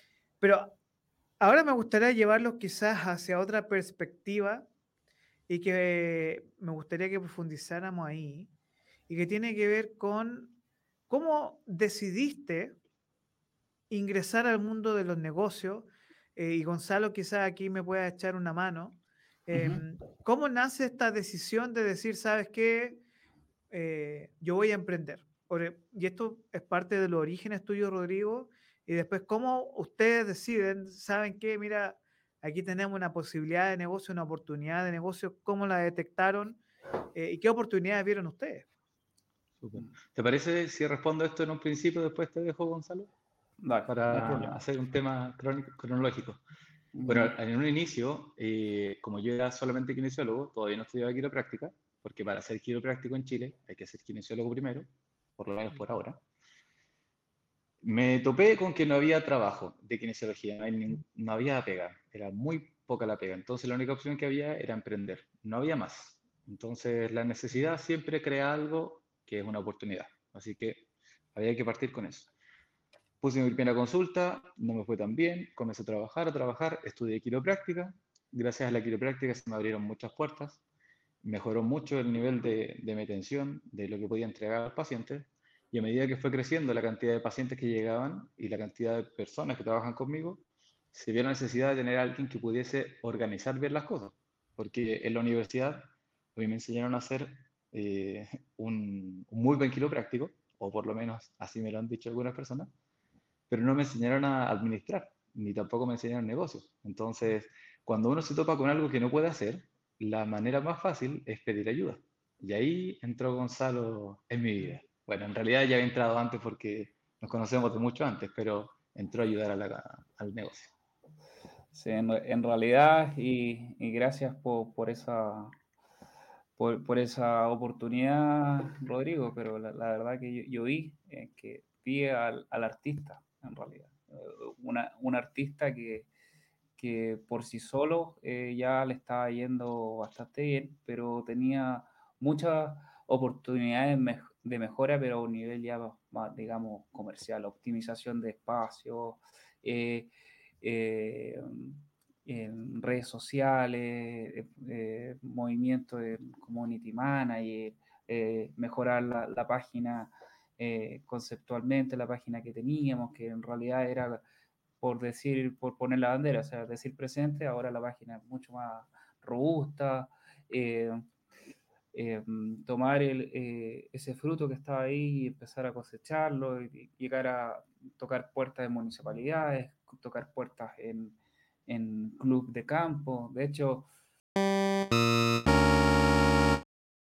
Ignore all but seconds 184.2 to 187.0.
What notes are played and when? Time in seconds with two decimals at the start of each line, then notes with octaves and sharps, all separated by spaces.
184.36 G3
184.92 A#2 D#6 E6
185.46 D2 C#4 A#4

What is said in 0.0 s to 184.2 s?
pero ahora me gustaría llevarlos quizás hacia otra perspectiva y que me gustaría que profundizáramos ahí y que tiene que ver con ¿Cómo decidiste ingresar al mundo de los negocios? Eh, y Gonzalo quizás aquí me pueda echar una mano. Em, ¿Cómo nace esta decisión de decir, sabes qué, eh, yo voy a emprender? Y esto es parte de los orígenes tuyos, Rodrigo. Y después, ¿cómo ustedes deciden, saben qué, mira, aquí tenemos una posibilidad de negocio, una oportunidad de negocio, ¿cómo la detectaron? Eh, ¿Y qué oportunidades vieron ustedes? ¿Te parece si respondo esto en un principio, después te dejo, Gonzalo? para hacer un tema cronológico. Bueno, en un inicio, eh, como yo era solamente kinesiólogo, todavía no estudiaba quiropráctica, porque para ser quiropráctico en Chile hay que ser kinesiólogo primero, por lo menos por ahora. Me topé con que no había trabajo de kinesiología, no, no había pega, era muy poca la pega. Entonces la única opción que había era emprender, no había más. Entonces la necesidad siempre crea algo que es una oportunidad. Así que había que partir con eso. Puse mi primera consulta, no me fue tan bien, comencé a trabajar, a trabajar, estudié quiropráctica. Gracias a la quiropráctica se me abrieron muchas puertas, mejoró mucho el nivel de, de mi atención, de lo que podía entregar al paciente. Y a medida que fue creciendo la cantidad de pacientes que llegaban y la cantidad de personas que trabajan conmigo, se vio la necesidad de tener alguien que pudiese organizar bien las cosas. Porque en la universidad a mí me enseñaron a hacer eh, un, muy buen quiropráctico, o por lo menos así me lo han dicho algunas personas, pero no me enseñaron a administrar, ni tampoco me enseñaron negocios. Entonces, cuando uno se topa con algo que no puede hacer, la manera más fácil es pedir ayuda. Y ahí entró Gonzalo en mi vida. Bueno, en realidad ya había entrado antes porque nos conocemos de mucho antes, pero entró a ayudar al negocio. Sí, en, realidad, y, gracias por, esa, por, esa oportunidad, Rodrigo, pero la, verdad que yo, vi eh, que vi al, artista, en realidad. Una, un artista que, que por sí solo eh, ya le estaba yendo bastante bien, pero tenía muchas oportunidades de mejora, pero a un nivel ya más, digamos, comercial, optimización de espacio, eh, eh, en redes sociales, eh, movimiento de community manager, mejorar la, página conceptualmente, la página que teníamos, que en realidad era por decir, por poner la bandera, o sea, decir presente, ahora la página es mucho más robusta. Tomar ese fruto que estaba ahí y empezar a cosecharlo, llegar a tocar puertas de municipalidades, tocar puertas en, en club de campo. De hecho,